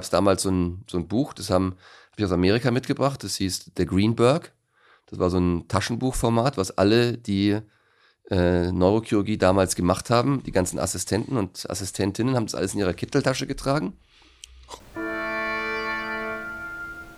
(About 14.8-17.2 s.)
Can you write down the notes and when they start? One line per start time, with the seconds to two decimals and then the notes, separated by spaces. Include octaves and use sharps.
14.96 A3 E4 D5 F5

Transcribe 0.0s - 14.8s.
es damals so ein, so ein Buch, das haben hab ich aus Amerika mitgebracht, das hieß The Greenberg. Das war so ein Taschenbuchformat, was alle, die äh, Neurochirurgie damals gemacht haben, die ganzen Assistenten und Assistentinnen haben das alles in ihrer Kitteltasche getragen. Oh